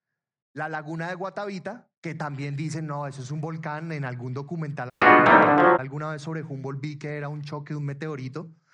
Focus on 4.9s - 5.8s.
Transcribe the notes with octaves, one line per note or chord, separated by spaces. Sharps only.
G3 G#3 B3 D4 F4 F#4
E3 G3 A3 A#3 C4 D#4
D3
F3 F#3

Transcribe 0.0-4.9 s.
La laguna de Guatavita, que también dicen, no, eso es un volcán, en algún documental